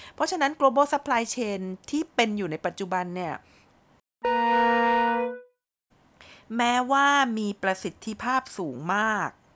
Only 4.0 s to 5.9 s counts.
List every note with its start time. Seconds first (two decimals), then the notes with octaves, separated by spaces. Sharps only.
4.25 A#3 B4 A#5